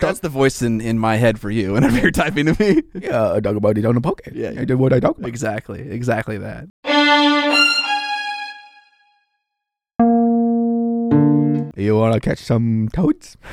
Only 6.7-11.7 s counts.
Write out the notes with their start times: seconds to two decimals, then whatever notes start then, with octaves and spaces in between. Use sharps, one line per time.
6.87 D4
7.52 F6
7.87 G#5
9.99 A#3
11.11 D3